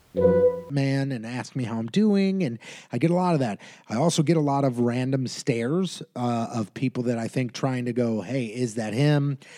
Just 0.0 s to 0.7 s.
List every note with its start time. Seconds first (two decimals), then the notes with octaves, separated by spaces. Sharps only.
0.16 F#2 F3 B4